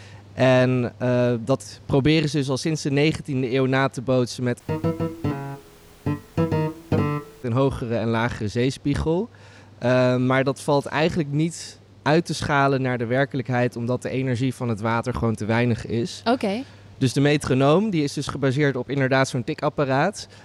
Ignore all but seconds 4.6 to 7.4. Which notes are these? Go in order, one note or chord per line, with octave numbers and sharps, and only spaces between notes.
D#3
E3
E3
D3
C#3
D3
E3
D#3
D#3
D3